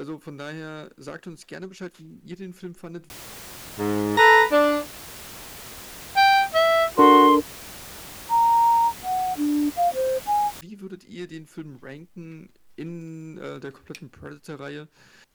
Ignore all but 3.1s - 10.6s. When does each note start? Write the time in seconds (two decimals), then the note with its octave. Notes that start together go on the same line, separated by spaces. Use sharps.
3.78 G#2
4.18 A4 B4 A#5
4.51 D4
6.16 G5
6.54 E5
6.98 D4 F#4 A4 A#4 C6
8.30 A#5
9.04 F#5
9.38 D4
9.77 F5
9.95 C5
10.27 G#5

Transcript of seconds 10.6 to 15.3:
Wie würdet ihr den Film ranken in äh, der kompletten Predator-Reihe?